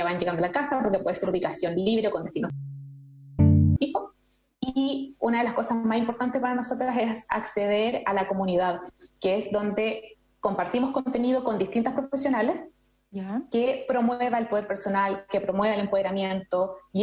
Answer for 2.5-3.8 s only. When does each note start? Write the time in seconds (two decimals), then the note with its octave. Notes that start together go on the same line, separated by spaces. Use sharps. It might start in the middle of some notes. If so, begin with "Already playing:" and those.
Already playing: C#3
3.39 F#2 D3 A3 D4